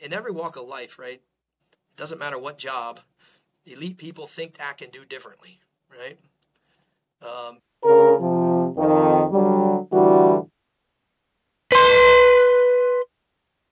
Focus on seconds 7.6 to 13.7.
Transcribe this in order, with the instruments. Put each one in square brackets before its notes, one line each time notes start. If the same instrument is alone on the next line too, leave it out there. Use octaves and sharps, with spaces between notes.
[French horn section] D2 C#3 A#4
C3 F3
F2 D#3
D3 F#3 G3
A2 D3 E3 G3 F#4
[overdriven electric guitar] B4 C6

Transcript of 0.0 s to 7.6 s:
in every walk of life, right? It doesn't matter what job, elite people think, act, and do differently, right? Um,